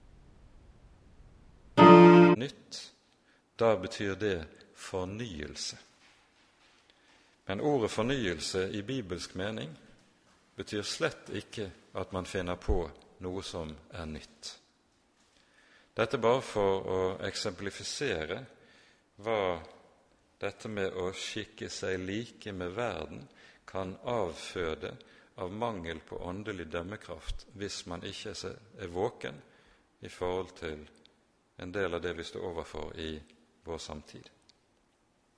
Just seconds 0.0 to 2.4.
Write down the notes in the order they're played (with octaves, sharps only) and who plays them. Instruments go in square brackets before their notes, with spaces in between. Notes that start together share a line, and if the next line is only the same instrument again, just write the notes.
[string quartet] F3 [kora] D4 D#4 A4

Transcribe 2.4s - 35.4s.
nytt, da betyr det fornyelse. Men ordet fornyelse i bibelsk mening betyr slett ikke at man finner på noe som er nytt. Dette bare for å eksemplifisere hva dette med å skikke seg like med verden kan avføde av mangel på åndelig dømmekraft hvis man ikke er våken i forhold til en del av det vi står overfor i vår samtid.